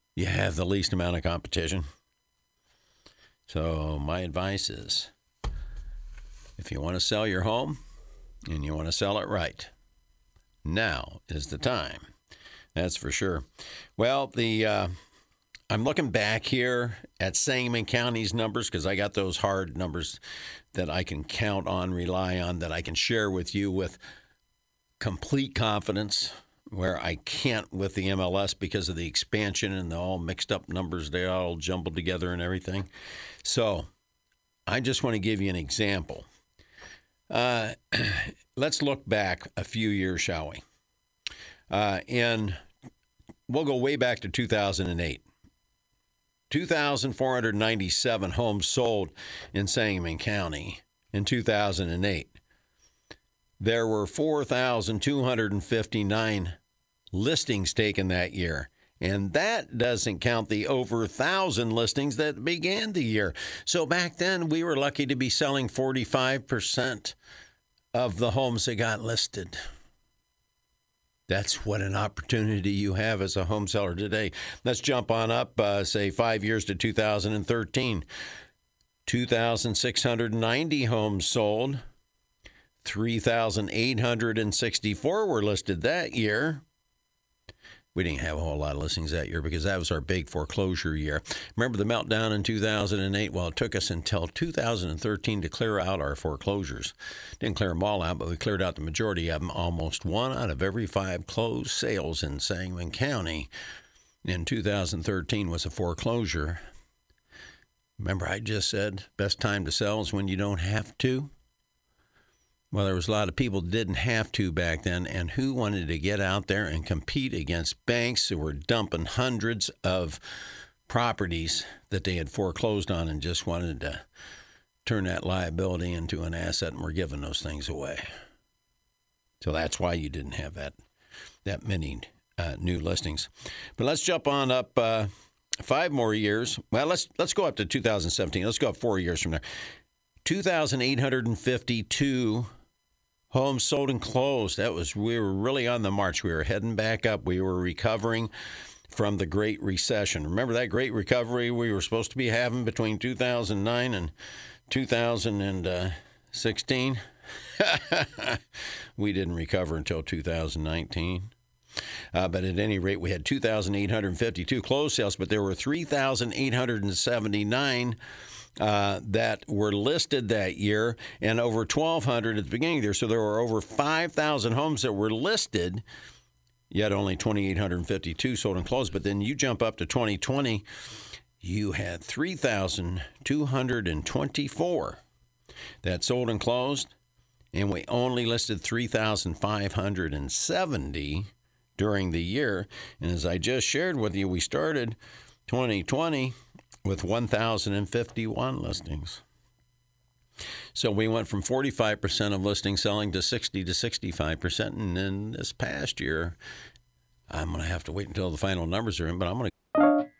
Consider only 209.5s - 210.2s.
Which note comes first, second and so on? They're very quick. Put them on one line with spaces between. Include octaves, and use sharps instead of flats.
D#5 D4 F5 C#5